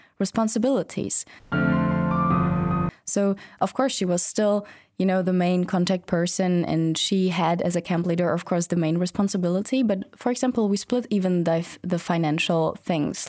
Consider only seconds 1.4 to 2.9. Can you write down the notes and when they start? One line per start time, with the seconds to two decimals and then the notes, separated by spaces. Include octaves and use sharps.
1.52 F2 D3 A3 C4 F6
1.72 C6
1.91 C6
2.11 D6
2.30 G1 F2 D3 D#6
2.71 D#6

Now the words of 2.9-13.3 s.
So of course she was still you know the main contact person and she had as a camp leader of course the main responsibility. But for example we split even the the financial things.